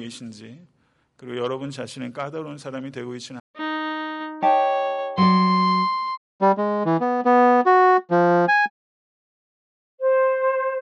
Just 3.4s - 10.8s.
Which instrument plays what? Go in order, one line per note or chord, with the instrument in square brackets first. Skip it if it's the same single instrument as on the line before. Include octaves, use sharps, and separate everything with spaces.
[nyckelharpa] D#4
[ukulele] D#4 G4 A5 [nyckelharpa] C#5
[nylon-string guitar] F#3 D5 [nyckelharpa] C6
[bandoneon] G3
G#3
E3
B3
B3
F#4
F3
G#5
[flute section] C5